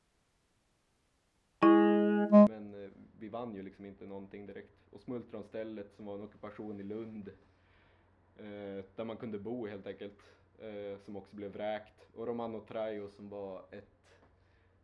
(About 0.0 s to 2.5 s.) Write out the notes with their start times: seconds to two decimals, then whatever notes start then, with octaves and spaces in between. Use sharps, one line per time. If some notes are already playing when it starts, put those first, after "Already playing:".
1.63 G#3 E4
2.32 G#3